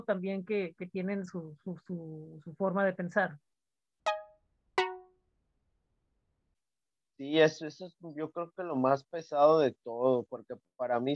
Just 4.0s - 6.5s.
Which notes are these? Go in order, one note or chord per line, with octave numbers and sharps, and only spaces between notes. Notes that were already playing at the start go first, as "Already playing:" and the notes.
D#5 G#5
F#4 A#5 B5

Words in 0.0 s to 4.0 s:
También que, que tienen su, su, su, su forma de pensar.